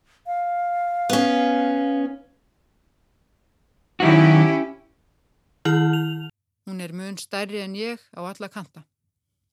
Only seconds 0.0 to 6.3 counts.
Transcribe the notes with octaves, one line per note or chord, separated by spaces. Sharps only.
F5
B3 C#4
D#3 F#3 C#4 E4 F#4 G4
D#3 E4 F6 F#7
F7